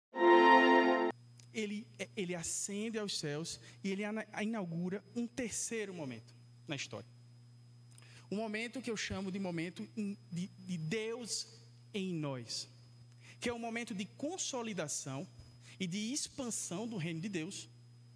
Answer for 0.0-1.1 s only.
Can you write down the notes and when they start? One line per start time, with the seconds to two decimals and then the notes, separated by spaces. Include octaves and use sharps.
0.17 A3 C4 F4 A#5